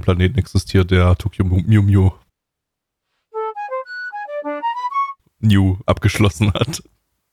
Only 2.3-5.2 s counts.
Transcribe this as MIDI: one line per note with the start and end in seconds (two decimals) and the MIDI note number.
3.34 3.48 69
3.54 3.68 80
3.70 3.80 72
3.84 4.08 90
4.12 4.26 80
4.27 4.41 74
4.43 4.61 62
4.61 4.74 82
4.74 4.85 83
4.90 5.07 85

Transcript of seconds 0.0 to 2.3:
Planeten existiert, der Tokyo Mew Mew